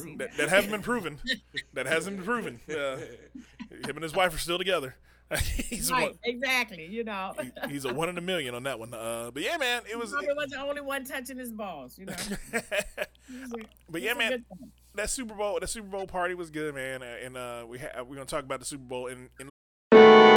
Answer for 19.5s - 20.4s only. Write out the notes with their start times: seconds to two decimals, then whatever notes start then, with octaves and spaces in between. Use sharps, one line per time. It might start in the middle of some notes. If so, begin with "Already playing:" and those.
19.92 D#3 G#3 A3 B3 F#4 A4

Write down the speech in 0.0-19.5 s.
see that, that hasn't been proven. That hasn't been proven. Uh, him and his wife are still together. he's Right, one. exactly. You know, he- He's a one in a million on that one. Uh, but yeah, man, it was. probably was the only one touching his balls. You know, but yeah, man, that Super Bowl, that Super Bowl party was good, man. Uh, And uh, we ha- we're gonna talk about the Super Bowl in, in a